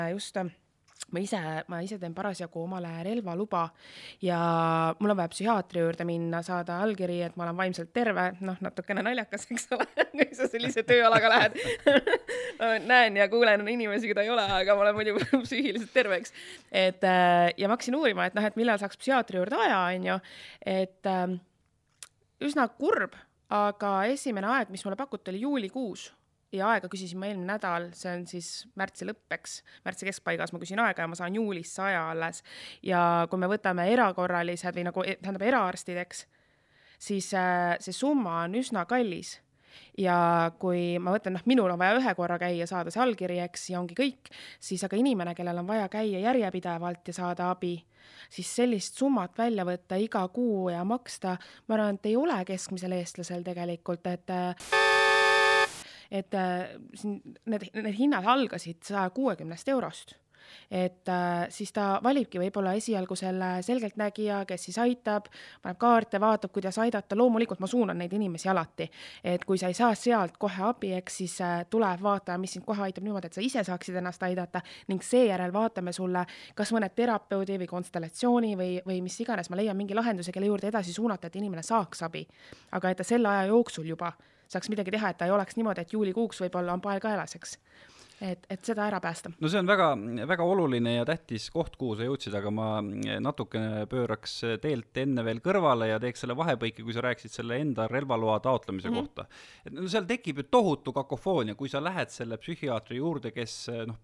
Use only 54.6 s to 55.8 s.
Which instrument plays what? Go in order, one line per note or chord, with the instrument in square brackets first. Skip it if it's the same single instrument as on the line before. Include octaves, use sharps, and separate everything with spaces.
[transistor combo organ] G4 A4 C#5 A5 D#6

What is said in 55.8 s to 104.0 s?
et siin need, need hinnad algasid saja kuuekümnest eurost et äh, siis ta valibki võib-olla esialgu selle selgeltnägija, kes siis aitab, paneb kaarte, vaatab, kuidas aidata, loomulikult ma suunan neid inimesi alati. et kui sa ei saa sealt kohe abi, eks siis äh, tule vaata, mis sind kohe aitab niimoodi, et sa ise saaksid ennast aidata ning seejärel vaatame sulle kas mõne terapeudi või konstellatsiooni või, või mis iganes, ma leian mingi lahenduse, kelle juurde edasi suunata, et inimene saaks abi. aga et ta selle aja jooksul juba saaks midagi teha, et ta ei oleks niimoodi, et juulikuuks võib-olla on pael kaelas, eks et, et seda ära päästa. no see on väga, väga oluline ja tähtis koht, kuhu sa jõudsid, aga ma natukene pööraks teelt enne veel kõrvale ja teeks selle vahepõike, kui sa rääkisid selle enda relvaloa taotlemise mm -hmm. kohta. et no seal tekib ju tohutu kakofoonia, kui sa lähed selle psühhiaatri juurde, kes noh,